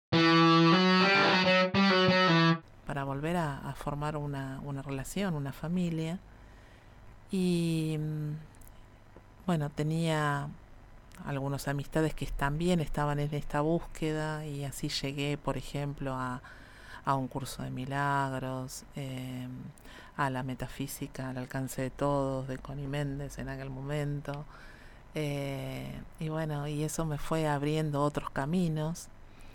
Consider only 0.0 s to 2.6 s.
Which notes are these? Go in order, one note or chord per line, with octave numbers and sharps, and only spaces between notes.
E3
F#3
G3
D3
E3
F#3
F#3
G3
F#3
F#3
E3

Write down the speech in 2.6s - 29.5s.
para volver a, formar una, una, relación, una familia. Y mm, bueno, tenía algunas amistades que también estaban en esta búsqueda y así llegué, por ejemplo, a, a un curso de milagros, eh, a la metafísica al alcance de todos, de Connie Méndez en aquel momento. Eh, y bueno, y eso me fue abriendo otros caminos